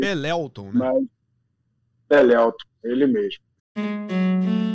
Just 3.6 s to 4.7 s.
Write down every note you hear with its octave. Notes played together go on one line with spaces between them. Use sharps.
G#3
F#3
A3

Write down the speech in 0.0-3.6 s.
Pelelton, né? Mas... Pelelton, ele mesmo.